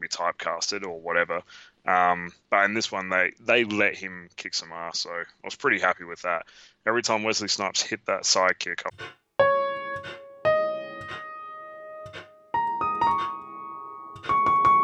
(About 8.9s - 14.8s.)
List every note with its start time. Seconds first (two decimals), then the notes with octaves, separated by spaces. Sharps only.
9.39 C#5
10.45 D#5
12.54 A#5
12.81 D#6
13.01 A#5
13.07 C#6
14.29 C#6
14.46 C#6
14.65 C#6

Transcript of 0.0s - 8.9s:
to be typecasted or whatever. Um, but in this one, they they let him kick some ass, so I was pretty happy with that. Every time Wesley Snipes hit that sidekick,